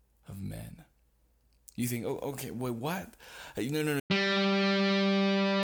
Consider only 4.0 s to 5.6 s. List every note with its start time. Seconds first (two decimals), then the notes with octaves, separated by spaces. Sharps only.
4.11 G3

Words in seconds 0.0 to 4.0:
of men. You think, oh, okay, wait, what? No, no, no.